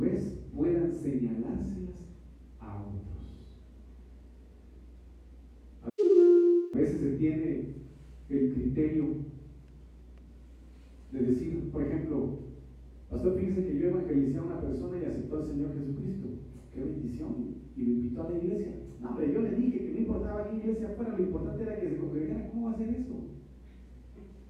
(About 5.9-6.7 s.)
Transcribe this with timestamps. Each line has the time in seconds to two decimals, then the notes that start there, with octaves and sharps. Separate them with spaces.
5.99 G#4
6.04 F4
6.10 G4
6.15 F4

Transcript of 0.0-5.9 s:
vez puedan señalárselas a otros. A